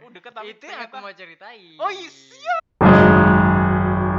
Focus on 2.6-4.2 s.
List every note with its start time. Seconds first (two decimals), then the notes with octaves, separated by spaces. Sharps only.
2.81 G#1 F#2 C#3 G#3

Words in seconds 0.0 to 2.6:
Oh, deket tapi itu yang aku mau ceritain Oh iya,